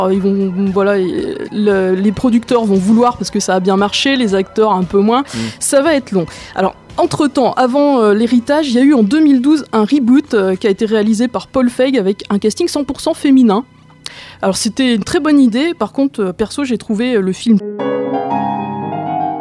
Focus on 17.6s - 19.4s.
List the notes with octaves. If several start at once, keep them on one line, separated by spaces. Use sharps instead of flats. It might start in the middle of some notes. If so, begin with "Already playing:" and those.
Already playing: G#3
C#3 B4 C#5
C#3
F5 G5
G#2 G#5 A#5
G3
D#3
F5
D#3 F#5
G5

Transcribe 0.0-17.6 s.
euh, Ils vont, voilà, euh, le- les producteurs vont vouloir parce que ça a bien marché, les acteurs un peu moins. Ça va être long. Alors. Entre-temps, avant euh, l'héritage, il y a eu en 2012 un reboot euh, qui a été réalisé par Paul Feig avec un casting 100% féminin. Alors c'était une très bonne idée, par contre euh, perso j'ai trouvé euh, le film